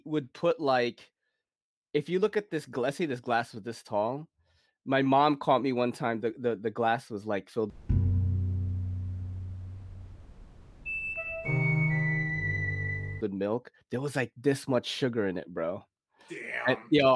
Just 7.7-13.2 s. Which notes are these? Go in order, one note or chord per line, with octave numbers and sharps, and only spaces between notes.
F#2 B2
E7
E5
C3 D#3 C#7
B6
G1